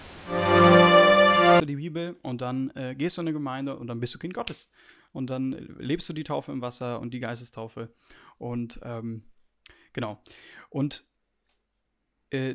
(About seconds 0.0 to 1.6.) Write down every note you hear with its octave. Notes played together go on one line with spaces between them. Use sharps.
G2 F3 D5
F3 F5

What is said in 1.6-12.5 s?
du die Bibel und dann äh, gehst du in eine Gemeinde und dann bist du Kind Gottes. Und dann lebst du die Taufe im Wasser und die Geistestaufe. Und ähm, genau. Und äh,